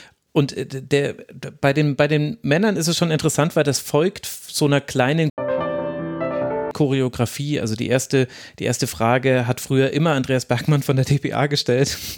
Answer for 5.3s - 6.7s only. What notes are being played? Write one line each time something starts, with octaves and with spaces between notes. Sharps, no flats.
C3 D5
C5
E2 D5
E2
E3
C3 E5
D5
C2
A4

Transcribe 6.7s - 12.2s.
Choreografie. Also die erste, die erste Frage hat früher immer Andreas Bergmann von der DPA gestellt.